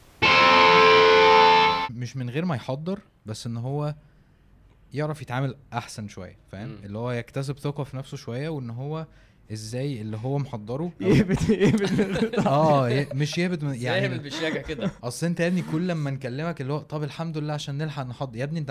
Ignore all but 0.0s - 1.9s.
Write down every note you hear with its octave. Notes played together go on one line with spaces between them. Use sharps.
A4 C5